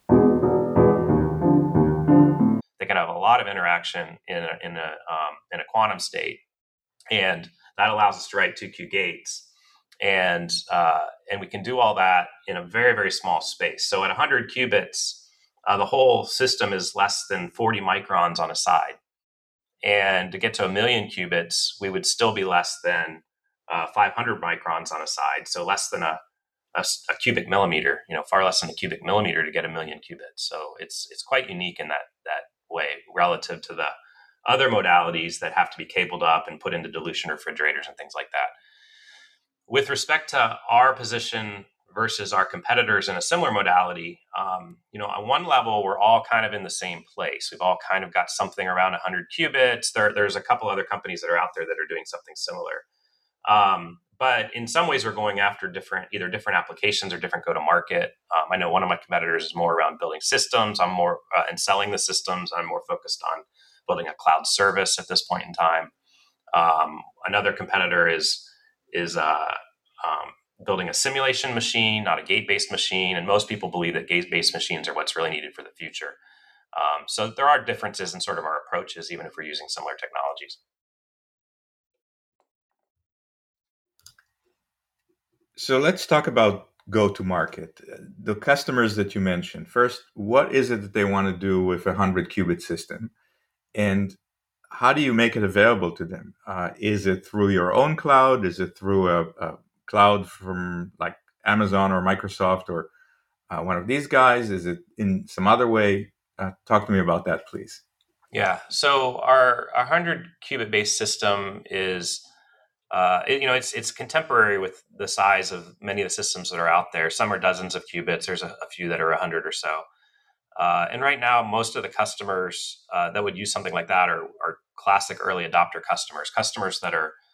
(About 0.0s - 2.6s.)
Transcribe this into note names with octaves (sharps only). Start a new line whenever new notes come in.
E2 B2 G#3
E1
E2 B2 G#3
D#2
D3 F3
D#2
D3 F3
A2